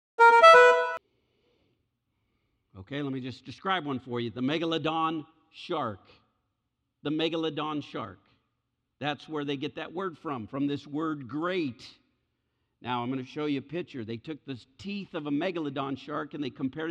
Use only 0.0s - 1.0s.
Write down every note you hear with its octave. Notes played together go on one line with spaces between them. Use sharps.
A#4
A#4
E5
B4